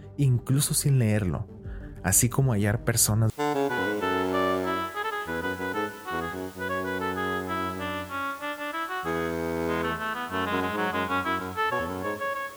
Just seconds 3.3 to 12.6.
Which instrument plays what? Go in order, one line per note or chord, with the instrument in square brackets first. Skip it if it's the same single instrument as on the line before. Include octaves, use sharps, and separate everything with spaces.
[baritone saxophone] D3
C#3
[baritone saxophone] B2 [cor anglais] B4
[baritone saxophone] F#2
G#2
[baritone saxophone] F#2 [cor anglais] A4
[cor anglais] D5
E4
G#4
A4
G#4
[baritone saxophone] E2 [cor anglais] B4
[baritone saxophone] F#2 [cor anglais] B4
[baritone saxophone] F#2 [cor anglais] B4
[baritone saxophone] G#2 [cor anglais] A4
[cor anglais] F#4
[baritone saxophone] E2
[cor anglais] G#4
[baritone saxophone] F#2
F#2
[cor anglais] B4
C#5
B4
A4
G#4
E4
D4
C#4
D4
D4
E4
F#4
[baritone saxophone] E2 [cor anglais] G#4
[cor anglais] G#3
A3
A3
B3
[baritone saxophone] F#2 [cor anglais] A3
[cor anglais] G#3
[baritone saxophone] F#2
[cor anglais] G#3
[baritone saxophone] G#2
[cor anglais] F#3
[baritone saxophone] F#2 [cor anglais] G#3
[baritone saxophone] F#2 [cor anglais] C#4
[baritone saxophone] F#2 [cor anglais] E4
[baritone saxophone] F#2
[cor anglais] A4
[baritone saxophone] B2 [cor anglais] C#5
[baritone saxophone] E2
F#2
[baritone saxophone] G#2 [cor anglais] C#5
[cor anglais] C#5
C#5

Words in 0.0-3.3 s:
incluso sin leerlo, así como hallar personas